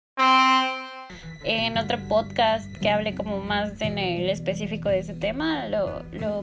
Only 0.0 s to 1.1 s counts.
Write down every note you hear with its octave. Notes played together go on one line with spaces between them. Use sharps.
C4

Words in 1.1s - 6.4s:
en otro podcast que hable como más en el específico de ese tema lo, lo